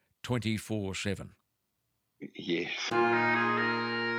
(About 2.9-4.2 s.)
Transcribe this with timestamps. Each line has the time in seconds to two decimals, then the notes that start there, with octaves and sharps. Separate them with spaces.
2.91 A#2 F4
3.13 D#4
3.35 G#4
3.58 A#4